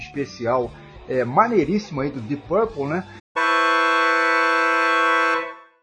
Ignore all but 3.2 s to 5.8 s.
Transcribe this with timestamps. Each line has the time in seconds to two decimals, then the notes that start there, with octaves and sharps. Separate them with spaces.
3.36 E4 B4 C5 A5 C#6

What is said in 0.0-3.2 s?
especial é, maneiríssimo aí do Deep Purple, né?